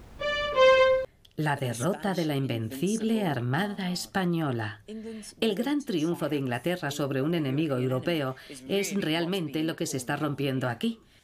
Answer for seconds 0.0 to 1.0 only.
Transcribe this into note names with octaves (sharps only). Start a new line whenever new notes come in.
D5
C5